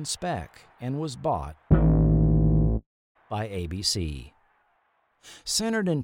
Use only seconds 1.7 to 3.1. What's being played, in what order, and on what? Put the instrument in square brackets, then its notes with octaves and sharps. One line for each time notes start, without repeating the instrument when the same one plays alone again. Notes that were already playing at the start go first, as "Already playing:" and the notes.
[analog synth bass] A1 [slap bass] D2 D#3 A#3